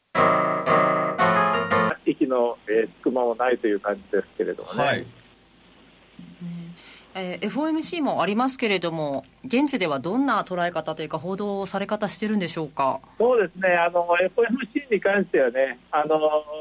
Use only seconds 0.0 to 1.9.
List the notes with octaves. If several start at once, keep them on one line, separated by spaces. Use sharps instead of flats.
C3 D#3 F#3 E4 E5
C3 D#3 F#3
A2 F3 A3 F#4 F#5
G#4 G#5
A#4 A#5
A2 F3 A3 A#4 A#5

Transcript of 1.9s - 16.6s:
息の、えー隙間もないという感じですけれどもん。ね。はい。えー FOMC もありますけれども、現地ではどんな捉え方というか、報道され方してるんでしょうか？そうですね、FOMC に関してはね、あの